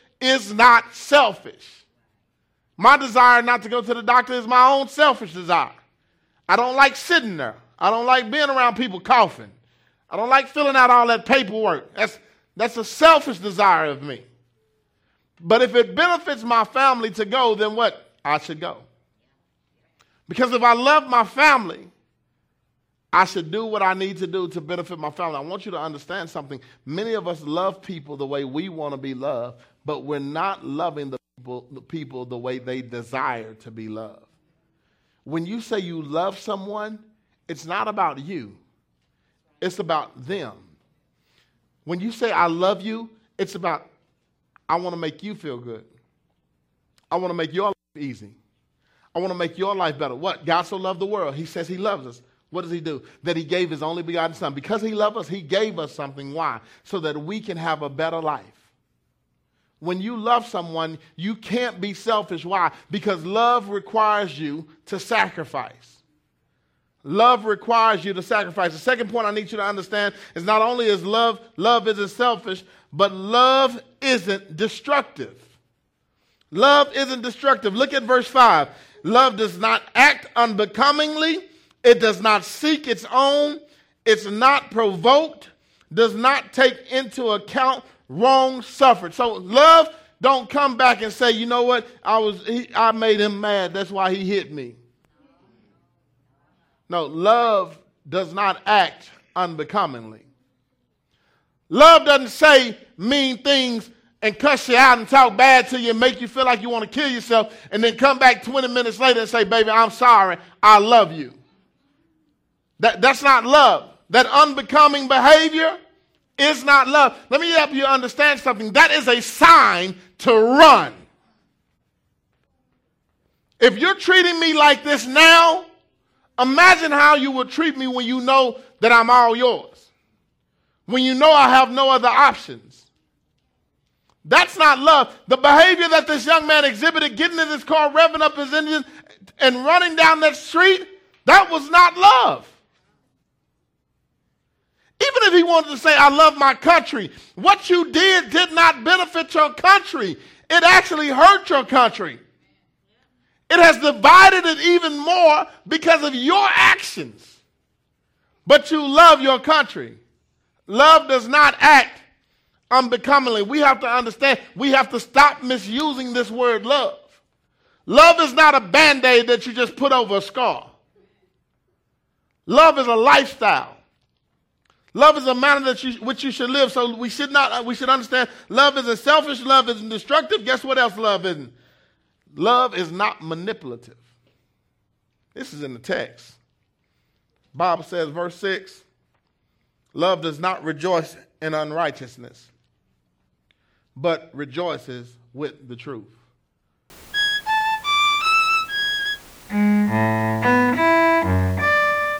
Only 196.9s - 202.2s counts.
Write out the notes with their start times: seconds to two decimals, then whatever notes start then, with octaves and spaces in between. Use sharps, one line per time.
197.15 G#6
197.47 A5
197.85 D6
198.23 E6
198.71 G#6
199.50 G#3
199.90 A2
200.42 B3
200.76 E4
201.26 F#2
201.60 D5